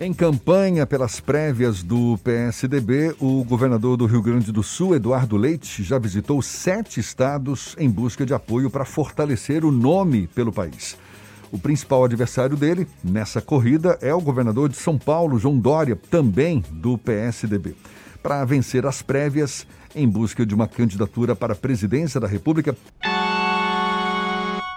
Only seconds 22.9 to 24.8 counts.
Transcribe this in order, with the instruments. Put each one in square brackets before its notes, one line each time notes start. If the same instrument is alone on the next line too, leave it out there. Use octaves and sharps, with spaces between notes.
[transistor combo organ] F#3 G#3 [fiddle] F#5 C#6 [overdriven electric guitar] A5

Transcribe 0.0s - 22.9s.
Em campanha pelas prévias do PSDB, o governador do Rio Grande do Sul, Eduardo Leite, já visitou sete estados em busca de apoio para fortalecer o nome pelo país. O principal adversário dele nessa corrida é o governador de São Paulo, João Dória, também do PSDB. Para vencer as prévias, em busca de uma candidatura para a presidência da República,